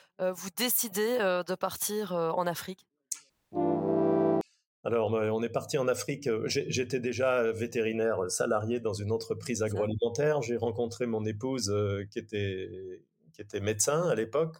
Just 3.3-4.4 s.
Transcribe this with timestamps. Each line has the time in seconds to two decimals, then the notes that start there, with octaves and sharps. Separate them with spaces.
3.54 G2 E3 A3 D4 F4
3.84 E4 G4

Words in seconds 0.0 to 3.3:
euh, vous décidez euh, de partir en Afrique?